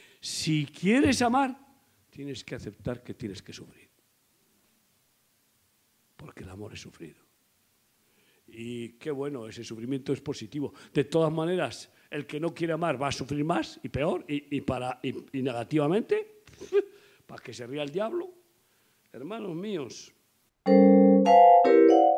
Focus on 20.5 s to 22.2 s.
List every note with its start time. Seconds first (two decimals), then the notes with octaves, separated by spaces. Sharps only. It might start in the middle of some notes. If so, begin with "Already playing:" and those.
20.66 G3 C#4 A4 A#4 C5
21.25 B4 C5 F5 G#5 A5
21.64 C4 E4 G4 A#4 B4 C#5
21.88 C5 D5 F5 F#5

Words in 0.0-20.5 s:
si quieres amar, tienes que aceptar que tienes que sufrir porque el amor es sufrido. Y qué bueno, ese sufrimiento es positivo. De todas maneras, el que no quiere amar va a sufrir más y peor y, para, y, negativamente, para que se ría el diablo. Hermanos míos,